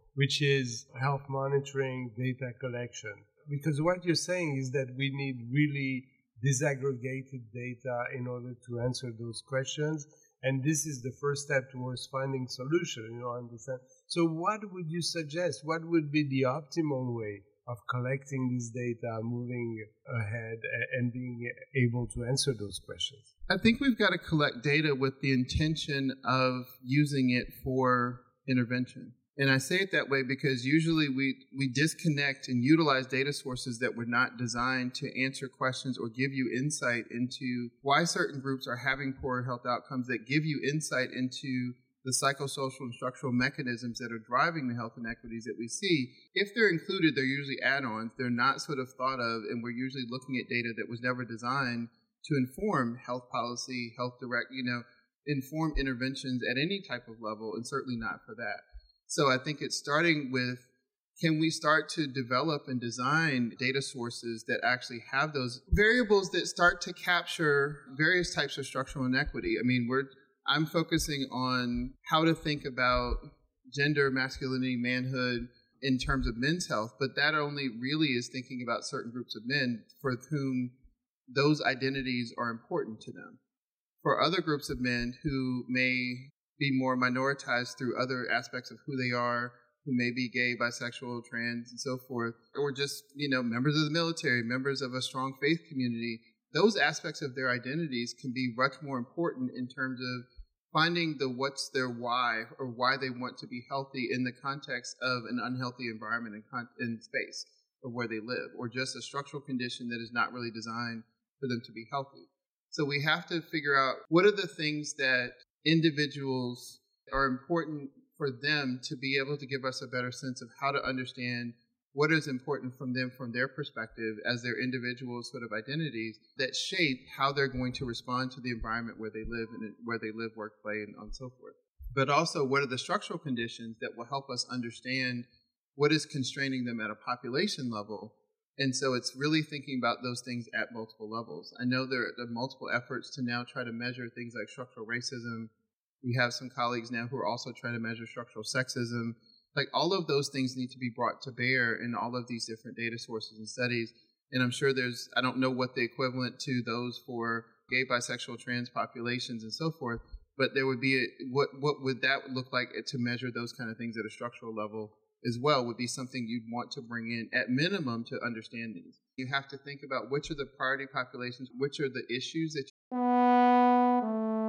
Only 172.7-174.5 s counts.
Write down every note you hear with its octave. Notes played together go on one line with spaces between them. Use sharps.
B3
A3